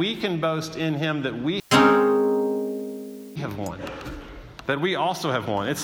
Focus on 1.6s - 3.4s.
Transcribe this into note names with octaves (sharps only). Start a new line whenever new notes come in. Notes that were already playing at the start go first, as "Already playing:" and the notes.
G#3 C4 C#4 D#4 A#4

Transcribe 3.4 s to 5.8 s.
have won, that we also have won. It's